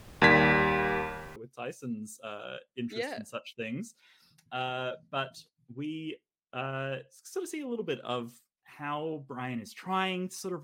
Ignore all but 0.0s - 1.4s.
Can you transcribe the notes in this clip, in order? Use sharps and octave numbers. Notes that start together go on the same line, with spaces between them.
D#2 G3 G#6 B6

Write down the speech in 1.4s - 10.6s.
with Tyson's uh, interest Yeah. in such things. Uh, but we uh, sort of see a little bit of how Brian is trying to sort of